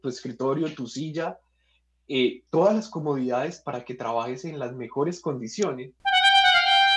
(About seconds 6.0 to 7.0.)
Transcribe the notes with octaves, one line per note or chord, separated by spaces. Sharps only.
G5
F#5
G5
G5
F#5
F5
G5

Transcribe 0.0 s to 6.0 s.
tu escritorio, tu silla, eh, todas las comodidades para que trabajes en las mejores condiciones.